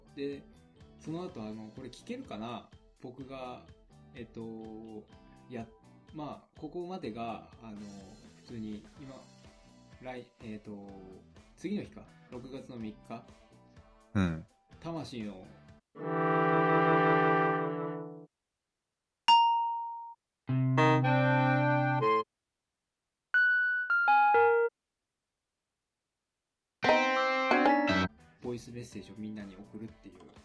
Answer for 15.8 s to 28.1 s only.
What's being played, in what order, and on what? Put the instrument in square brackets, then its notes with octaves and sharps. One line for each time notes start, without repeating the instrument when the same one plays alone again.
[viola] D3 E3 [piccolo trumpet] G4
[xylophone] A#5
[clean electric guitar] C3
[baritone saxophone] D#3
[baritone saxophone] C4 [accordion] D4 G5
[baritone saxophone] A2 [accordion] C6
[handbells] F#6
F6
G#5
A#4
[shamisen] B3 D#4 [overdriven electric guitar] C4 [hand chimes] B6
[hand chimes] D6 E6
[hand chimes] B3 D4 D5 [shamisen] F#4
[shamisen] C#4 [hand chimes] D#4 A#5 B6
[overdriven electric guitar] F#2 E5 [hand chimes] G6